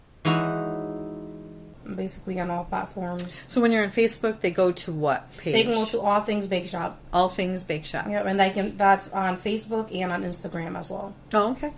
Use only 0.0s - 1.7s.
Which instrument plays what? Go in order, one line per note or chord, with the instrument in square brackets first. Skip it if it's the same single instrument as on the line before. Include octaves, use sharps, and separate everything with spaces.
[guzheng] E3 G#3 D#4 E4 F#4 C#5